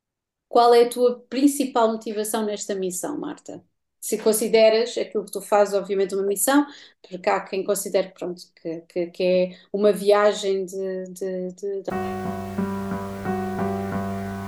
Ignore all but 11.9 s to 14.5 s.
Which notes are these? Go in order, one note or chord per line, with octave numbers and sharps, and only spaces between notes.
G2 F#4
G2
G3
G2
G2 F#4
G2 G4
G2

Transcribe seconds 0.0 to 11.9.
qual é a tua principal motivação nesta missão, Marta? Se consideras aquilo que tu fazes, obviamente, uma missão, porque há quem considere pronto, que, que, que é uma viagem de, de, de, de